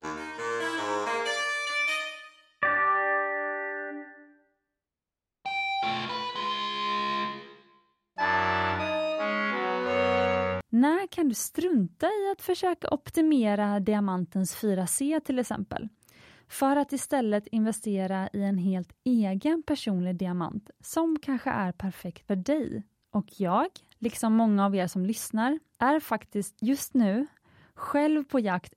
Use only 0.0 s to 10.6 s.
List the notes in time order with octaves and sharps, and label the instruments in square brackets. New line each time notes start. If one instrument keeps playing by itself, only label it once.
[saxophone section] D#2
D#4
A#2
E4
G#2
A#3
D5
D5
D#5
[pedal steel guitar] D4 G4 D5
[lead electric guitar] G5
A3 F4
B4
G#3 F4
[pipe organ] F#2 D4 E4 [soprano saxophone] A5
[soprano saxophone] D#4 [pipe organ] D#6
[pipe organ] G#3 C#4
[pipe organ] F#3 [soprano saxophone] B3
[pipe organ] F#2 [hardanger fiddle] C#5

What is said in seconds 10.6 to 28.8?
När kan du strunta i att försöka optimera diamantens 4C till exempel? För att istället investera i en helt egen personlig diamant som kanske är perfekt för dig. Och jag, liksom många av er som lyssnar, är faktiskt just nu själv på jakt